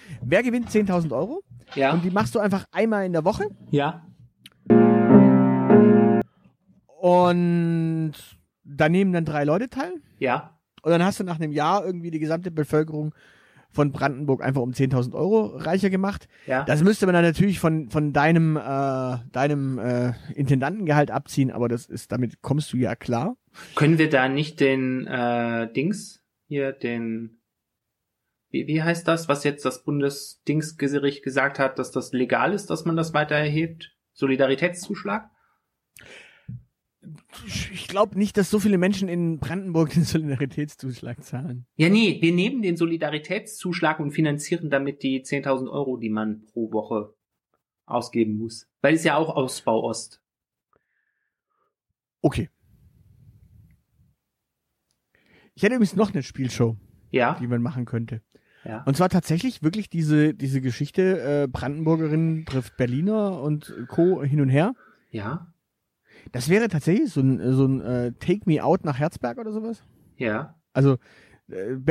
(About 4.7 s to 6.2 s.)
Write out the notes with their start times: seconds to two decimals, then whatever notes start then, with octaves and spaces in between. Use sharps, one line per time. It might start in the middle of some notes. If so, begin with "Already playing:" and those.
Already playing: A#2 F3 G#3
5.09 C3 G3
5.70 A#2 G#3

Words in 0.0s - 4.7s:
Wer gewinnt 10.000 Euro? Ja, Und die machst du einfach einmal in der Woche ja,